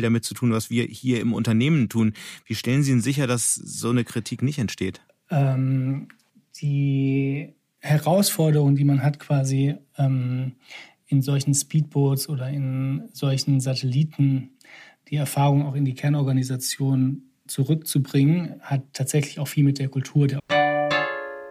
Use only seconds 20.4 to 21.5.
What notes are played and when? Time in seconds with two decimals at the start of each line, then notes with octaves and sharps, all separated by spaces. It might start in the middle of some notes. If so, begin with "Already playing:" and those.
20.50 D3 B4 D5 F#5
20.90 F4 G#4 A4 C#5 F5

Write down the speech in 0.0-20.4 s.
damit zu tun, was wir hier im Unternehmen tun. Wie stellen Sie denn sicher, dass so eine Kritik nicht entsteht? Ähm, die Herausforderung, die man hat quasi ähm, in solchen Speedboats oder in solchen Satelliten, die Erfahrung auch in die Kernorganisation zurückzubringen, hat tatsächlich auch viel mit der Kultur der